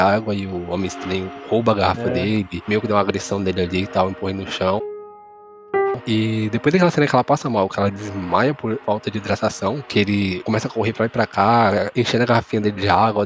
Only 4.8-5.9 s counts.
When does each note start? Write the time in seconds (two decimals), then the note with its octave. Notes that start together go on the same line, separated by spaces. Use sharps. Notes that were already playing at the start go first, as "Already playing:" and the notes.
Already playing: G#4
5.74 G4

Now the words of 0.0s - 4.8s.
água e o homem estranho rouba a garrafa É. dele, meio que dá uma agressão dele ali e tal, empurra no chão.